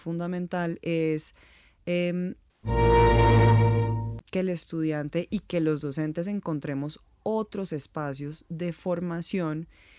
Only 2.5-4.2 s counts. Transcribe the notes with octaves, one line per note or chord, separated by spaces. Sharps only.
A1 A#2 A#4